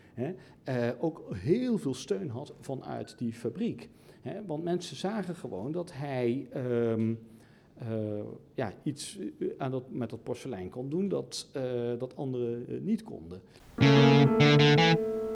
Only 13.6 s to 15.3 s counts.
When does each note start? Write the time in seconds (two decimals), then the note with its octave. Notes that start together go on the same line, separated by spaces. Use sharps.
13.78 A#3
13.82 C#3 A3
13.97 A#3
14.11 A#3
14.26 A3
14.40 D3
14.59 D3
14.78 E3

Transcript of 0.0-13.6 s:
uh, ook heel veel steun had vanuit die fabriek. Want mensen zagen gewoon dat hij um, uh, ja, iets aan dat, met dat porselein kon doen dat, uh, dat anderen niet konden.